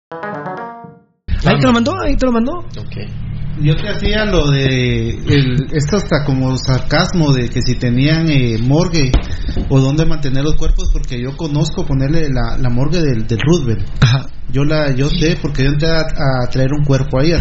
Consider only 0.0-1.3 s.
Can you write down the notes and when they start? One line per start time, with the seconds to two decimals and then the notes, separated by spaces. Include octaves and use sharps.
0.12 E3
0.23 G#3
0.34 D3
0.46 F#3
0.57 A#3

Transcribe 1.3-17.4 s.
Ahí te lo mandó, ahí te lo mandó. Ok. Yo te hacía lo de el, esto hasta como sarcasmo de que si tenían eh, morgue o dónde mantener los cuerpos porque yo conozco ponerle la, la morgue del, del Roosevelt. Ajá. Yo la yo sé porque yo entré a, a traer un cuerpo ahí.